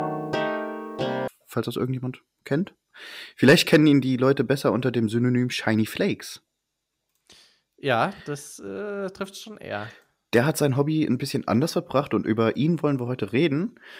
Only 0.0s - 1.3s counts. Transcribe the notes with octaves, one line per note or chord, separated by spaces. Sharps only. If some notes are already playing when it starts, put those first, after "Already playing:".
Already playing: D#3 F#3 A3 D4
A3 D#4 G4 A#4
C3 G3 A#3